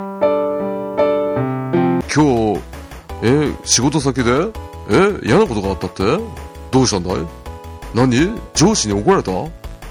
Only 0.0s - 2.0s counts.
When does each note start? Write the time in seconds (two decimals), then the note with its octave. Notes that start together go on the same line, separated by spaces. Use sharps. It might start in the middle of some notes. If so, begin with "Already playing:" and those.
Already playing: G3
0.21 D4 A4 D5
0.60 G3
0.98 D4 A4 D5
1.36 C3
1.73 F3 C4